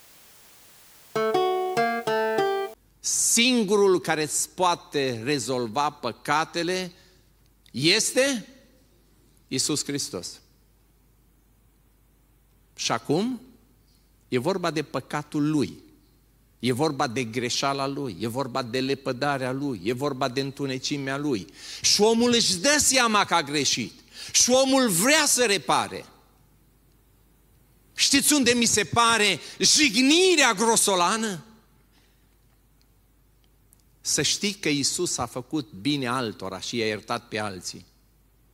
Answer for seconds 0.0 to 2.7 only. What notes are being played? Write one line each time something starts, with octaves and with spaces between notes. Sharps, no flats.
A3
F#4
A#3
A3
G4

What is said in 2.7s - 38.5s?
singurul care îți poate rezolva păcatele este Isus Hristos. Și acum e vorba de păcatul lui. E vorba de greșeala lui, e vorba de lepădarea lui, e vorba de întunecimea lui. Și omul își dă seama că a greșit. Și omul vrea să repare. Știți unde mi se pare jignirea grosolană? Să știi că Isus a făcut bine altora și i-a iertat pe alții.